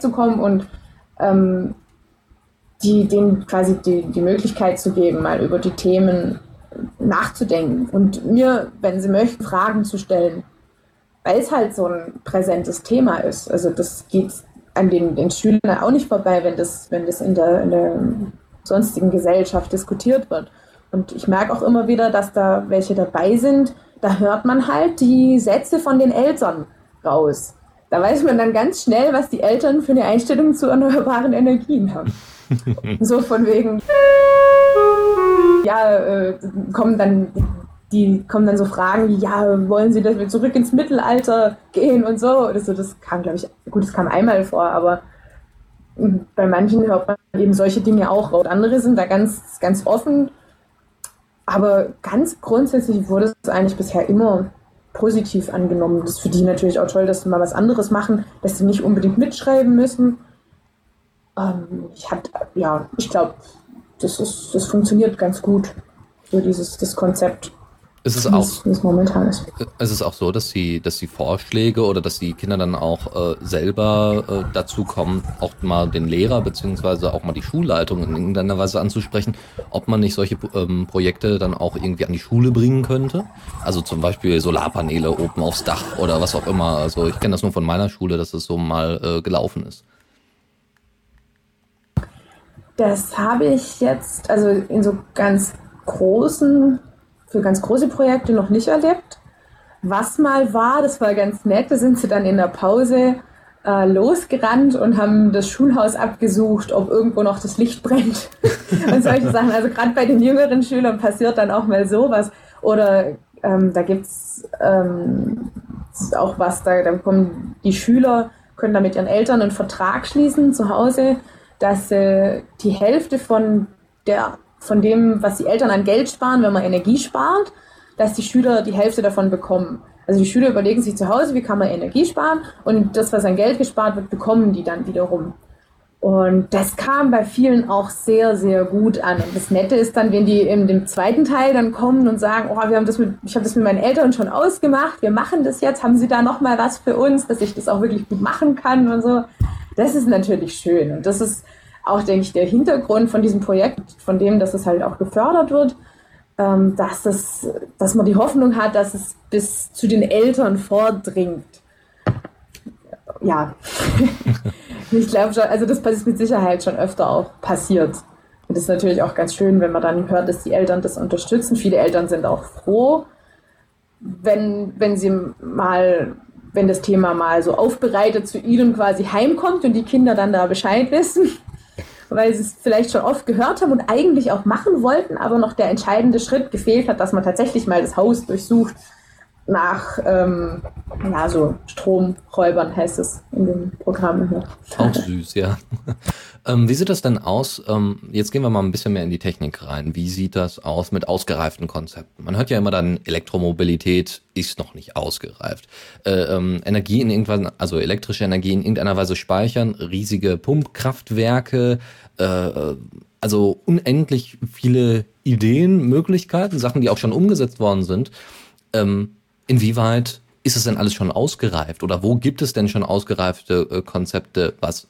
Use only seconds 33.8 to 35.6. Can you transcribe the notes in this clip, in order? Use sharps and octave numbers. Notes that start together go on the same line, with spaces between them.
D5
C#5
G#4
G#4
F#4
F4